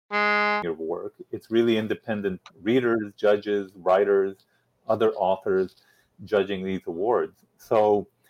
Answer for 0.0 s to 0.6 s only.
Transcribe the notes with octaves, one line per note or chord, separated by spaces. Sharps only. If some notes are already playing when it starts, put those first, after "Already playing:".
G#3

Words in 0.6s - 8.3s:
your work. It's really independent readers, judges, writers, other authors judging these awards. So